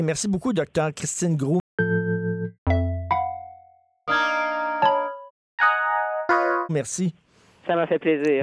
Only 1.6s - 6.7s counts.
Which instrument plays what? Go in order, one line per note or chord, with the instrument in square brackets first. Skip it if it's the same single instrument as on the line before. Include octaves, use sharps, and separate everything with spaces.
[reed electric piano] A2 F3 A4 G6
[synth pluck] F2 E5
[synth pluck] F5 F#5 [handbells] B5
[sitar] A#3 D4 D#4 [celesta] D#6 F6 G#6
[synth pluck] C#5 B5 [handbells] A5
[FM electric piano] D#5 F#5 G#5 A#5
F4 B4 C#5 D#5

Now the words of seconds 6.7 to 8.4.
Merci. Ça m'a fait plaisir.